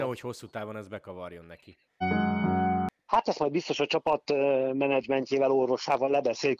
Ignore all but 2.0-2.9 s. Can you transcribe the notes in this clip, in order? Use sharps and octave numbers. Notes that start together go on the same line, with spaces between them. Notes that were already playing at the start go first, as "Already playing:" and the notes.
Already playing: F#2 F#5
G#3
F#2